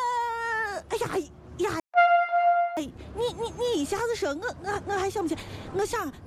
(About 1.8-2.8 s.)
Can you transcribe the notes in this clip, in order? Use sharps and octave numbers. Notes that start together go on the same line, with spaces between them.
F5
F5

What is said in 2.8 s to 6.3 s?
你你你一下子说，我我我还想不起。我想